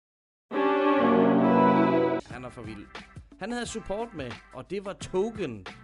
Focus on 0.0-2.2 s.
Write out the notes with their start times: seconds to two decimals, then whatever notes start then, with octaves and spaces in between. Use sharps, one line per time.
0.52 C#4 D4 G4
1.00 F#2 C3 A#3
1.42 E4 B4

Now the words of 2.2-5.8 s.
han er for vild. Han havde support med, og det var Token.